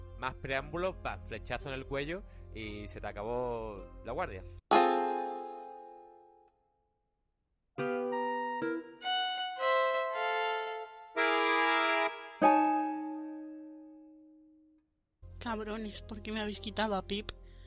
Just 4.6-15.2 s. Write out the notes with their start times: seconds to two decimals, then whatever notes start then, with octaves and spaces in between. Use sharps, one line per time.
4.71 C4 F4 G#4 A4
7.78 B3 G4 B4 F5
8.12 A#5
8.62 E4 A#4
9.02 F#5
9.58 C5 E5
10.12 A4 F5
11.17 E4 G#4 A#4 E5 A#5 D6
12.42 D#4 C#5 G#5 A5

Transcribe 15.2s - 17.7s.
Cabrones, ¿por qué me habéis quitado a Pip?